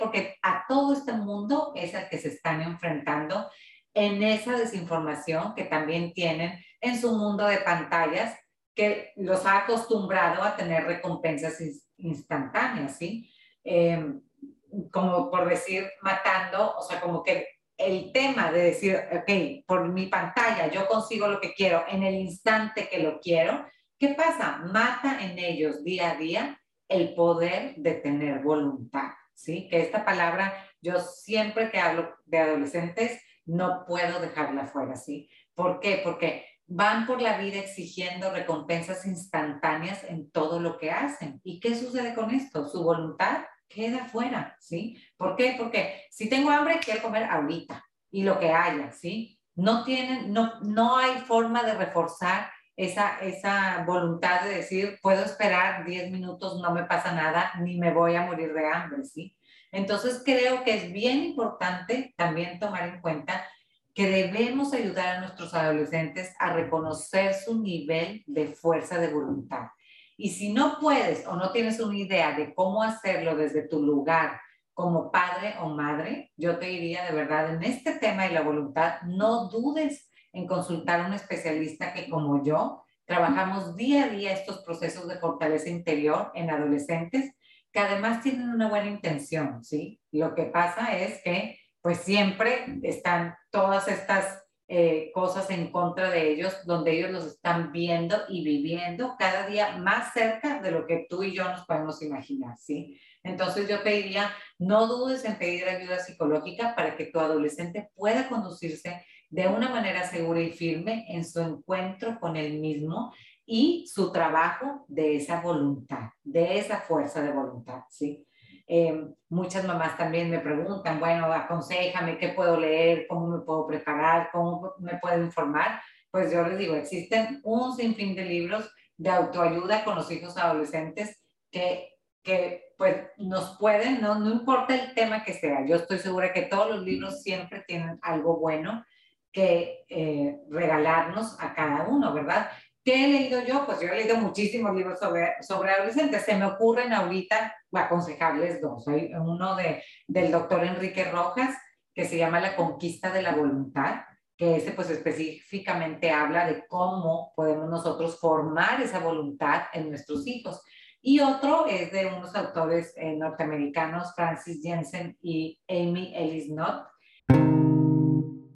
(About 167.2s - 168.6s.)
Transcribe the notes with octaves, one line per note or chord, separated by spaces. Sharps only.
C3 D#3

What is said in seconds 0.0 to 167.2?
Porque a todo este mundo es el que se están enfrentando en esa desinformación que también tienen en su mundo de pantallas que los ha acostumbrado a tener recompensas instantáneas, ¿sí? Em, como por decir, matando, o sea, como que el tema de decir, ok, por mi pantalla yo consigo lo que quiero en el instante que lo quiero, ¿qué pasa? Mata en ellos día a día el poder de tener voluntad, ¿sí? Que esta palabra, yo siempre que hablo de adolescentes, no puedo dejarla fuera, ¿sí? ¿Por qué? Porque van por la vida exigiendo recompensas instantáneas en todo lo que hacen. ¿Y qué sucede con esto? Su voluntad queda fuera, ¿sí? ¿Por qué? Porque si tengo hambre, quiero comer ahorita y lo que haya, ¿sí? No tienen, no, no hay forma de reforzar esa, esa voluntad de decir, puedo esperar 10 minutos, no me pasa nada, ni me voy a morir de hambre, ¿sí? Entonces creo que es bien importante también tomar en cuenta que debemos ayudar a nuestros adolescentes a reconocer su nivel de fuerza de voluntad. Y si no puedes o no tienes una idea de cómo hacerlo desde tu lugar como padre o madre, yo te diría de verdad en este tema de la voluntad, no dudes en consultar a un especialista que como yo trabajamos día a día estos procesos de fortaleza interior en adolescentes que además tienen una buena intención, ¿sí? Lo que pasa es que pues siempre están todas estas eh, cosas en contra de ellos, donde ellos los están viendo y viviendo cada día más cerca de lo que tú y yo nos podemos imaginar, ¿sí? Entonces yo te diría, no dudes en pedir ayuda psicológica para que tu adolescente pueda conducirse de una manera segura y firme en su encuentro con él mismo y su trabajo de esa voluntad, de esa fuerza de voluntad, ¿sí? Eh, muchas mamás también me preguntan, bueno, aconsejame qué puedo leer, cómo me puedo preparar, cómo me puedo informar. Pues yo les digo, existen un sinfín de libros de autoayuda con los hijos adolescentes que, que pues nos pueden, no, no importa el tema que sea, yo estoy segura que todos los libros siempre tienen algo bueno que eh, regalarnos a cada uno, ¿verdad? ¿Qué he leído yo? Pues yo he leído muchísimos libros sobre, sobre adolescentes. Se me ocurren ahorita aconsejarles dos. Hay uno de, del doctor Enrique Rojas, que se llama La conquista de la voluntad, que ese pues específicamente habla de cómo podemos nosotros formar esa voluntad en nuestros hijos. Y otro es de unos autores eh, norteamericanos, Francis Jensen y Amy Ellis Knott,